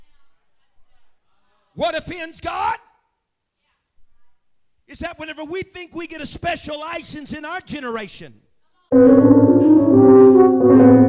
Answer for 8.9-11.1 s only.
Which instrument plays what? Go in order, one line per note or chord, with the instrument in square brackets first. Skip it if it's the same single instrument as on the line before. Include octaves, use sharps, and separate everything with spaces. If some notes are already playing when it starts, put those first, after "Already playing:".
[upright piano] C4 [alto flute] B4
[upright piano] C#4 [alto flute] A#4
[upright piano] D4 [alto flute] B4
[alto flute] A#4
F4
D#4
[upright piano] C#4 [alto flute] E4
[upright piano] C4 [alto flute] G4
[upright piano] C4
[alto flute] F#4
[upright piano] B3 [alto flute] F#4
[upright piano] C4
[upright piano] B3 [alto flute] G#4